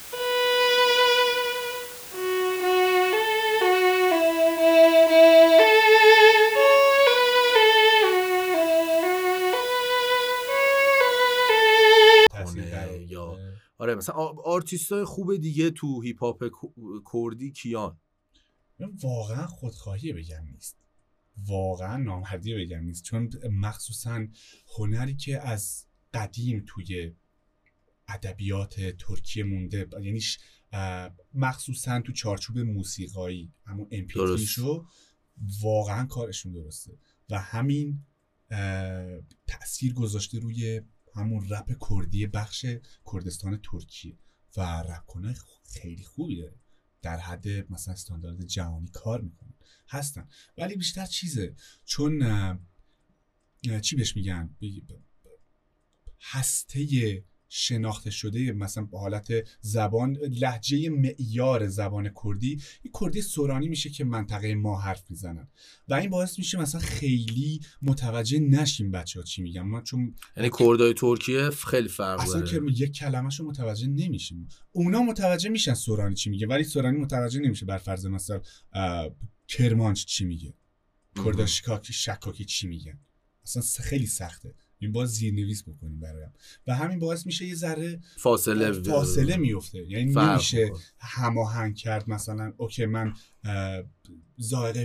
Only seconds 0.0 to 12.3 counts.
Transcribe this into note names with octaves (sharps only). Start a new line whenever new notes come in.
B4
F#4
F#4
A4
F#4
E4
E4
E4
A4
C#5
B4
A4
F#4
E4
F#4
B4
C#5
B4
A4